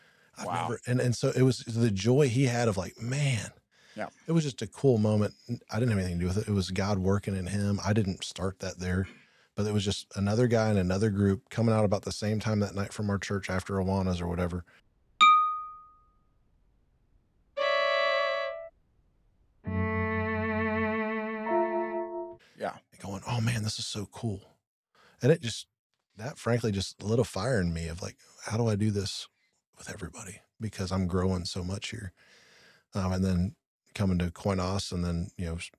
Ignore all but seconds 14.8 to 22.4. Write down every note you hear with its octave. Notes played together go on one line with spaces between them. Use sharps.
D#6 D7
C#5 D5 E5
F#2 A3
F4 E5 A#5